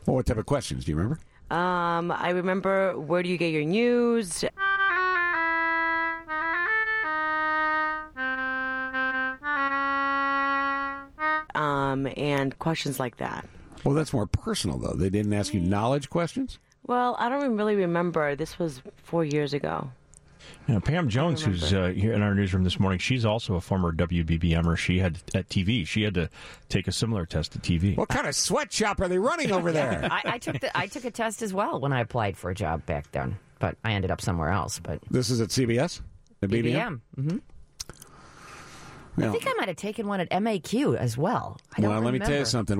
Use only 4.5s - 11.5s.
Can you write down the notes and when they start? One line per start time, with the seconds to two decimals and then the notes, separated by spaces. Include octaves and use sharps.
4.59 G4
4.77 G4
4.90 F4
4.96 F#4
5.15 F4
5.34 E4
6.29 D#4
6.41 E4
6.54 F4
6.66 A4
6.85 A4
7.04 D#4
8.17 C4
8.37 C4
8.93 C4
9.12 C4
9.44 D4
9.56 C#4
9.69 C#4
11.20 D#4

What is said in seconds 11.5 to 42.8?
Um, and questions like that. Well, that's more personal though. They didn't ask you knowledge questions. Well, I don't really remember. This was four years ago. You know, Pam Jones, who's uh, here in our newsroom this morning, she's also a former WBBMer. She had at TV. She had to take a similar test at TV. What kind of sweatshop are they running over there? I, I took the I took a test as well when I applied for a job back then, but I ended up somewhere else. But this is at CBS. The BBM. BBM. Well, I think I might have taken one at MAQ as well. I don't well, let me tell you something.